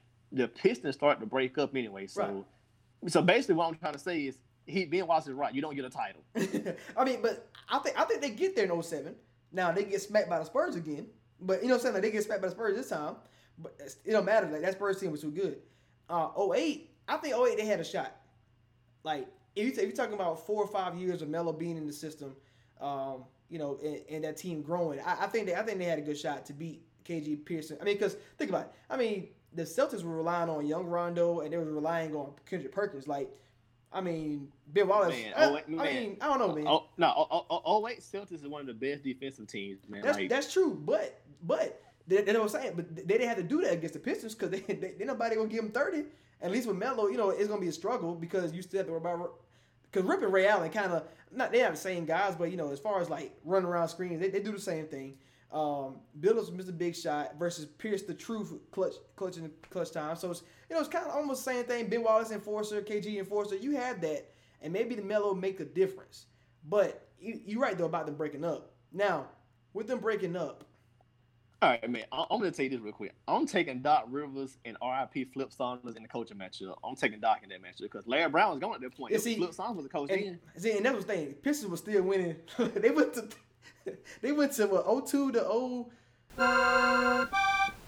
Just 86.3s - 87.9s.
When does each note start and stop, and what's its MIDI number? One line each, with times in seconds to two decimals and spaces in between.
86.39 87.23 59
86.39 87.23 72
86.39 87.23 89
87.33 87.67 79
87.33 87.67 86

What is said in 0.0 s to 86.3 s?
the Pistons start to break up anyway. So, so basically, what I'm trying to say is, he Ben Wallace is right. You don't get a title. I mean, but I think I think they get there in 07. Now they get smacked by the Spurs again. But you know what I'm saying? Like they get smacked by the Spurs this time. But it don't matter. Like that Spurs team was too good. Uh 08, I think 08 they had a shot. Like if you if you're talking about four or five years of Melo being in the system, um, you know, and, and that team growing, I, I think they I think they had a good shot to beat KG Pearson. I mean, because think about it. I mean, the Celtics were relying on young Rondo and they were relying on Kendrick Perkins. Like, I mean, Ben Wallace. Man, I, 08 I mean, I don't know, man. Oh no, oh, oh, oh, 08 Celtics is one of the best defensive teams, man. That's like, that's true, but but they, they know what I'm saying. But they didn't have to do that against the Pistons because they, they, they nobody gonna give them thirty. At least with Melo, you know, it's gonna be a struggle because you still have to worry about. Because Rip and Ray Allen kind of not they have the same guys, but you know, as far as like running around screens, they, they do the same thing. Um, Billups Mr. Big Shot versus Pierce the Truth clutch clutch in the clutch time. So it's you know it's kind of almost the same thing. Ben Wallace enforcer, KG enforcer. You had that, and maybe the Melo make a difference. But you, you're right though about them breaking up. Now with them breaking up, All right, man. I- I'm gonna tell you this real quick. I'm taking Doc Rivers and RIP Flip Saunders in the coaching matchup. I'm taking Doc in that matchup because Larry Brown was going at that point. Yeah, see, Flip Saunders was the coach. And, see, and that was the thing. Pistons was still winning. they went to they went to what 02 to 0